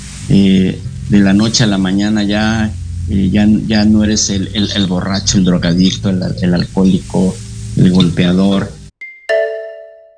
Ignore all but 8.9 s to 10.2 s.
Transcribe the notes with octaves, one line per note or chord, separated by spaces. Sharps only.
C7
A4 D5 E5 A6 F7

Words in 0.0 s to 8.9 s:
eh, de la noche a la mañana ya, eh, ya, ya no eres el, borracho, el drogadicto, el, el alcohólico, el golpeador,